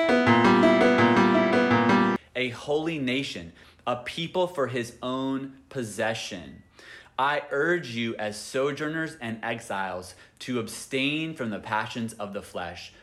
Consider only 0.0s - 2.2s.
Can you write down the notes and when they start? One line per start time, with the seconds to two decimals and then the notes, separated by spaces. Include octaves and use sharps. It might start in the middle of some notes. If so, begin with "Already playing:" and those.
Already playing: E4
0.09 B3
0.27 A#2
0.44 G3
0.63 E4
0.81 B3
0.98 A#2
1.16 G3
1.34 E4
1.53 B3
1.71 A#2
1.89 G3